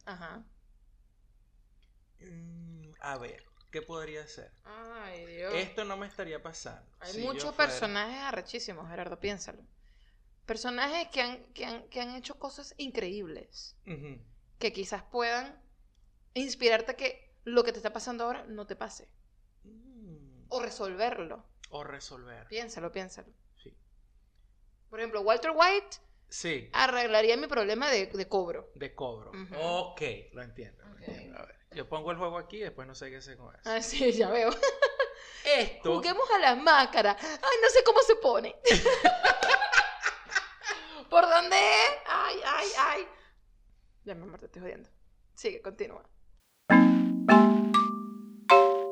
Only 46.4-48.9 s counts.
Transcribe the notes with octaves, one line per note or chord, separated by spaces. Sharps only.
F#3 A#3 C4 D#4
G#3 A#3 G4 G#5 C6
D6
G4 C#5 F5 A#5 C6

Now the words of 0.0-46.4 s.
Ajá. mm, a ver, ¿qué podría ser? Ay, Dios. Esto no me estaría pasando. Hay Si muchos fuera- personajes arrechísimos, Gerardo, piénsalo. Personajes que han, que, han, que han hecho cosas increíbles. Que quizás puedan inspirarte a que lo que te está pasando ahora no te pase. Mm, O resolverlo. O resolver. Piénsalo, piénsalo. Sí. Por ejemplo, Walter White Sí, arreglaría mi problema de, de cobro. de cobro. Ok, lo entiendo. lo Ok. entiendo. A ver, yo pongo el juego aquí y después no sé qué sé con eso. Ah, sí, ya veo. Esto. Juguemos a las máscaras. Ay, no sé cómo se pone. ¿Por dónde es? Ay, ay, ay. Ya, amor, te estoy jodiendo. Sigue, continúa.